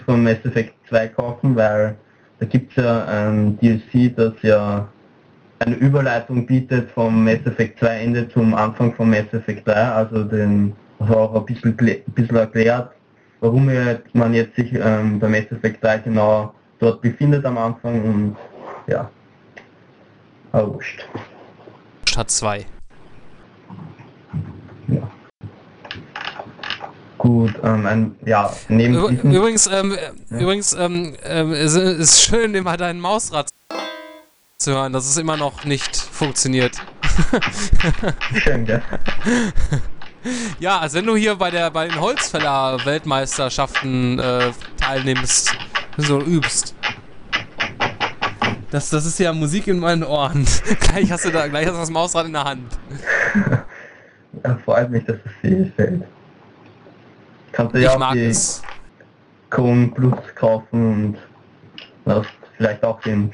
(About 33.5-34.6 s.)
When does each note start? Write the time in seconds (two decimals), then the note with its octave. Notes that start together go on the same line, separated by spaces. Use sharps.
33.71 E4
33.75 C5
33.79 D#4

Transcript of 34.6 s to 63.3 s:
zu hören, dass es immer noch nicht funktioniert. Schön, gell? Ja, als wenn du hier bei der bei den Holzfäller-Weltmeisterschaften äh, teilnimmst, so übst. Das, das ist ja Musik in meinen Ohren. gleich hast du da, gleich hast du das Mausrad in der Hand. Ja, freut mich, dass es dir gefällt. Kannst du ja auch die es. Plus kaufen und hast vielleicht auch den